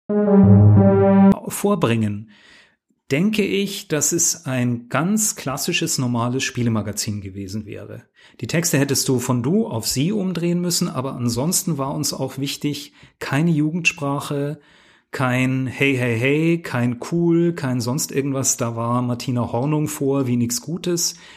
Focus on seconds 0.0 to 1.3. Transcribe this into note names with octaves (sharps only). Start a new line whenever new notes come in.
G#3
G3
G#2
G#2
G3